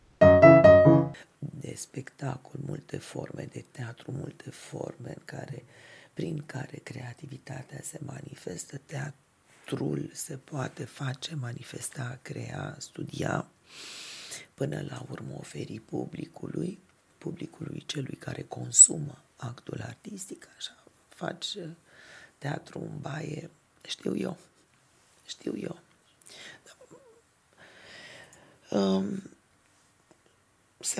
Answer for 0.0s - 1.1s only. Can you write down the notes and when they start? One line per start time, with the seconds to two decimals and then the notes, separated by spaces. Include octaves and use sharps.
0.21 F#2 D#5
0.42 C#3 E3 E5
0.64 F#2 D#5
0.85 C#3 E3